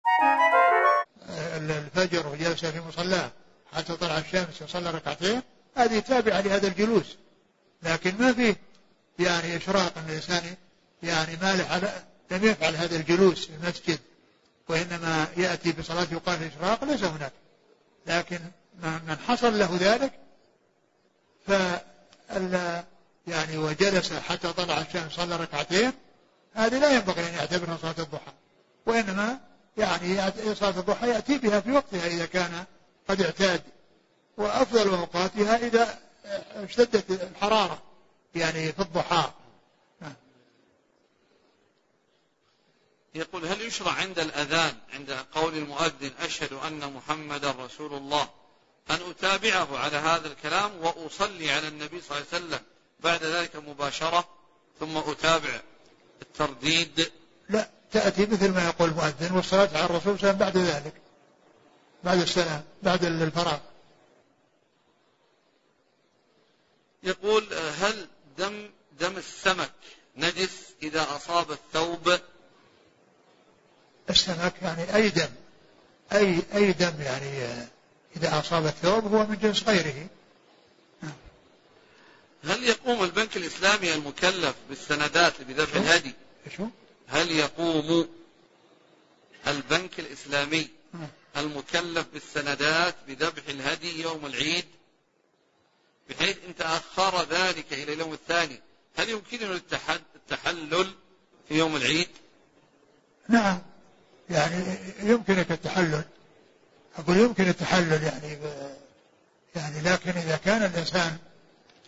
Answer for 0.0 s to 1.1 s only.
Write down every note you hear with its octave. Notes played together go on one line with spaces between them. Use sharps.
F#5 A#5
C#4 D#4 G#5
E5 B5
A#4 C5 F5
F#4 A4
D5 C#6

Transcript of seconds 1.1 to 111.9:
آه، الفجر وجلس في مصلاه حتى طلع الشمس وصلى ركعتين هذه تابعة لهذا الجلوس. لكن ما فيه يعني إشراق أن الإنسان يعني ما على لم يفعل هذا الجلوس في المسجد وإنما يأتي بصلاة يقال الإشراق ليس هناك. لكن من حصل له ذلك ف يعني وجلس حتى طلع الشمس صلى ركعتين هذه لا ينبغي أن يعتبرها صلاة الضحى. وإنما يعني صلاة الضحى يأتي بها في وقتها إذا كان قد اعتاد وأفضل أوقاتها إذا اشتدت الحرارة يعني في الضحى. يقول هل يشرع عند الأذان عند قول المؤذن أشهد أن محمدا رسول الله أن أتابعه على هذا الكلام وأصلي على النبي صلى الله عليه وسلم بعد ذلك مباشرة ثم أتابع الترديد؟ لا تأتي مثل ما يقول المؤذن والصلاة على الرسول صلى الله عليه وسلم بعد ذلك بعد السلام بعد الفراغ. يقول هل دم دم السمك نجس إذا أصاب الثوب؟ السمك يعني أي دم أي أي دم يعني إذا أصاب الثوب هو من جنس غيره. هل يقوم البنك الإسلامي المكلف بالسندات بذبح الهدي شو؟ هل يقوم البنك الإسلامي المكلف بالسندات بذبح الهدي يوم العيد؟ بحيث إن تأخر ذلك إلى اليوم الثاني هل يمكنه التحلل في يوم العيد؟ نعم. يعني يمكنك التحلل. أقول يمكن التحلل يعني يعني لكن إذا كان الإنسان